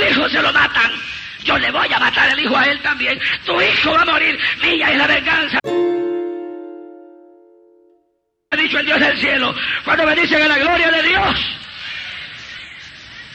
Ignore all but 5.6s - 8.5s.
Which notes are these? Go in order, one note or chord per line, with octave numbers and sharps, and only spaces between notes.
D#4 F4 A4 C#5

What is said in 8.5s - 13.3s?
ha dicho el Dios del cielo. Cuando me dicen a la gloria de Dios.